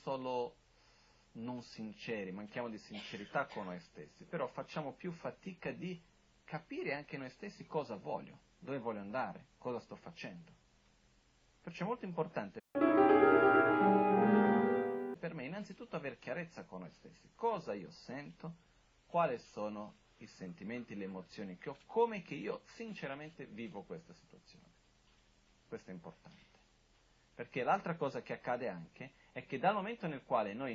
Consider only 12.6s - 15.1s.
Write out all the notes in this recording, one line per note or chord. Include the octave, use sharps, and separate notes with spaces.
C#4
E4
D#4
G4
G#4
G4 A#4
E4
G4
E4
D#4 G#4
G3
G3 G4
A#3
G#3
A#3
B3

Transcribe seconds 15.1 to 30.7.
per me innanzitutto avere chiarezza con noi stessi, cosa io sento, quali sono i sentimenti, le emozioni che ho, come che io sinceramente vivo questa situazione. Questo è importante. Perché l'altra cosa che accade anche è che dal momento nel quale noi